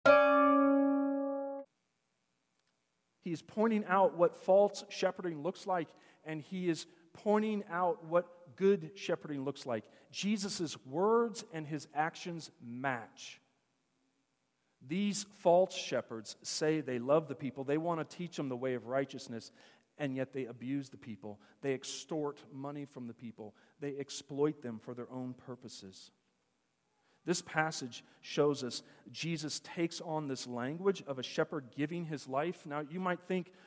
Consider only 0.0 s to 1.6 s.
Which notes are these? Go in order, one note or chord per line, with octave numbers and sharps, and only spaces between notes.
C#4 D5